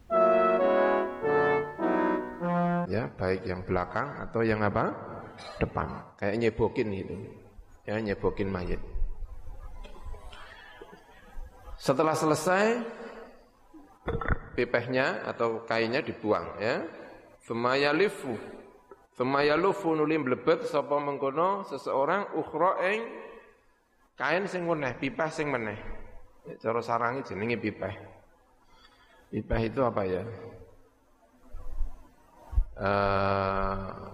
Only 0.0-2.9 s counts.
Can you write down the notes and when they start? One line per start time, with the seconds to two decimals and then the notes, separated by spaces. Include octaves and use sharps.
0.11 F#3 A3 A#3 F4 E5
0.58 G#3 B3 C#4 E4 F#4 C#5
1.23 F#2 A#2 D3 A4
1.79 F#3 G3 B3 D#4 E4
2.40 F3